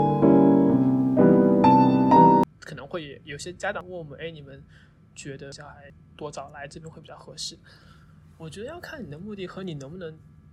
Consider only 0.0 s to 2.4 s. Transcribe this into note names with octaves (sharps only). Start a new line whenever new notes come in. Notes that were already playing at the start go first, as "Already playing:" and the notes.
Already playing: D3 G3 A#3 E4 G#5
G3 A#3 C#4 E4
C3
E3 G3 B3 D#4
C3 A5
E3 G3 B3 D#4 A#5